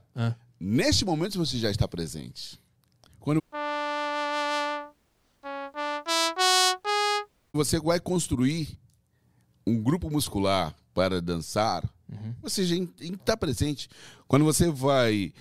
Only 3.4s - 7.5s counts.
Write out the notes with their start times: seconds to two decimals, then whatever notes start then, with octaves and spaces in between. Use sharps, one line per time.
3.55 D4
5.44 C#4
5.75 D4
6.07 E4
6.38 F#4
6.85 G#4